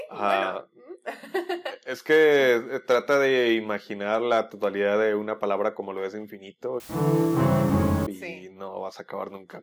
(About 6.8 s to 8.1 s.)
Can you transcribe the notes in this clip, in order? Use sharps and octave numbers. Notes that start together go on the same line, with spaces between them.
D3 E3
G2 C#3 E3 F#3 G3 C4
F#1 F2 A2 D#3 G#3 C#4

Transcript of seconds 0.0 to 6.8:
Bueno. Es que eh, trata de imaginar la totalidad de una palabra como lo es infinito